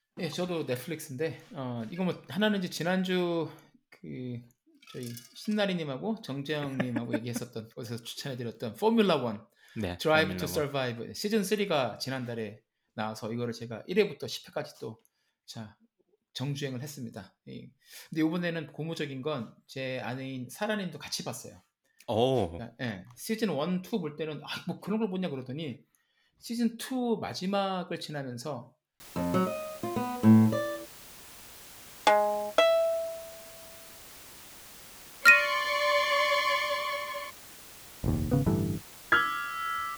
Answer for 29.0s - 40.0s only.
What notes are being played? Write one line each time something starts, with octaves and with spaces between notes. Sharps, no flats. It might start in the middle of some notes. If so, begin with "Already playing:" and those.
F2
F#3
D#5
F4
B3
A2
D5
G#3
E5
D5 C6 C#6 F6 A#6 D#7
F1 A#1 D#2
G#1 C#3 B3
A1 G2 D3 E3
D6 E6 F6 G#6 B6